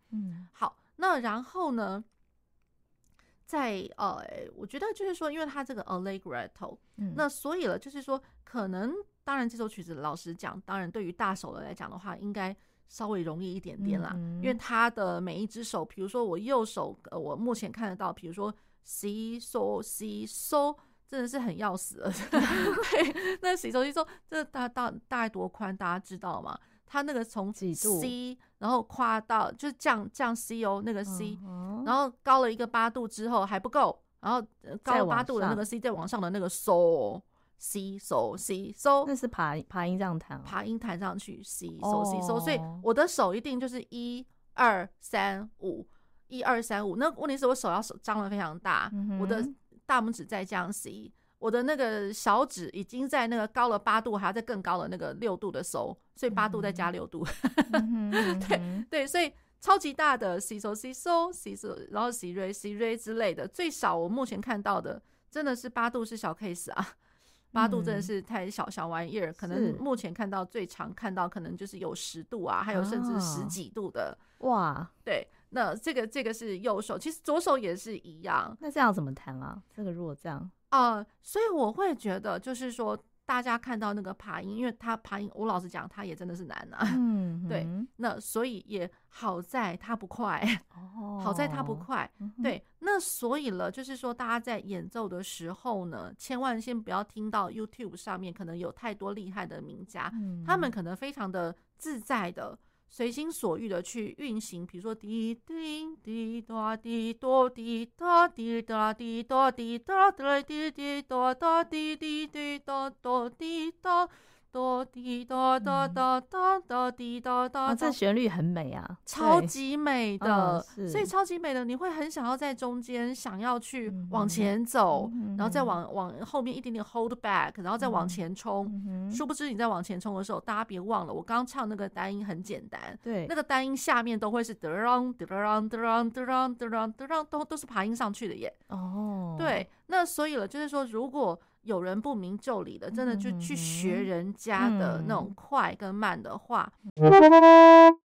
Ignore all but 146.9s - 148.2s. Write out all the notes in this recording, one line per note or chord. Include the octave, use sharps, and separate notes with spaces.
D#3
G4
D#4
E4
E4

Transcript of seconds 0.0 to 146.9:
嗯，好，那然后呢，在呃，我觉得就是说，因为它这个 allegretto，嗯，那所以了，就是说，可能 当然这首曲子，老实讲，当然对于大手的来讲的话，应该。稍微容易一点点啦，因为他的每一只手，比如说我右手，呃，我目前看得到，比如说 C So C So，真的是很要死了。对，那 C So C So，这大大大概多宽，大家知道吗？他那个从 C，然后跨到就是降降 C 哦，那个 C，然后高了一个八度之后还不够，然后 高了八度的那个 C 再往上的那个 So。C so C so，那是爬爬音这样弹，爬音弹上去 C so C so，所以我的手一定就是一二三五，一二三五。那问题是我手要手张的非常大，我的 大拇指在降 C，我的那个小指已经在那个高了八度，还要在更高的那个六度的 so，所以八度再加六度，对对，所以超级大的 C so C so C so，然后 C re C re 之类的，最少我目前看到的真的是八度是小 case 啊。八度真的是太小小玩意儿，可能目前看到最常看到可能就是有十度啊，还有甚至十几度的哇。对，那这个这个是右手，其实左手也是一样。那这样怎么弹啊？这个如果这样啊，所以我会觉得就是说。大家看到那个爬音，因为他爬音，我老实讲，他也真的是难啊。嗯， 对，那所以也好在他不快，哦，好在他不快。对，那所以了，就是说，大家在演奏的时候呢，千万先不要听到 YouTube 上面可能有太多厉害的名家，他们可能非常的自在的。随心所欲的去运行，比如说滴滴滴答滴答滴答滴答滴答滴答滴滴滴答答滴滴滴答答滴答。哆滴哆哆哆哆哆滴哆哆，这旋律很美啊，超级美的，所以超级美的，你会很想要在中间想要去往前走，然后再往往后面一点点 hold back，然后再往前冲。殊不知你在往前冲的时候，大家别忘了，我刚唱那个单音很简单，对，那个单音下面都会是得让得让得让得让得让得让，都都是爬音上去的耶。哦，对，那所以了，就是说如果。有人不明就里的，真的就去学人家的那种快跟慢的话，